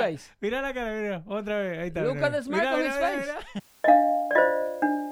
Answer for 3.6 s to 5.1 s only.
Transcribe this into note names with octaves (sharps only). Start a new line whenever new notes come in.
D#5
D4 F5
D5
F4 C5 D#5
D4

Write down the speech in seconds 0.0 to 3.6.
face. Mira la cara, mira. Otra vez. Ahí está. Look mira, at the smile on mira, his mira, face.